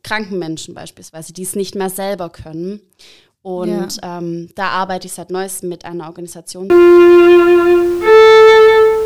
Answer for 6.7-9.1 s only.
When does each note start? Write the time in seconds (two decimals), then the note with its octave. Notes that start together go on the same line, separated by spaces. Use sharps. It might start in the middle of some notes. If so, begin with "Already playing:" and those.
Already playing: F4
8.04 A4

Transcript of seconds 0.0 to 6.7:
kranken Menschen beispielsweise, die es nicht mehr selber können. Und ähm, da arbeite ich seit neuestem mit einer Organisation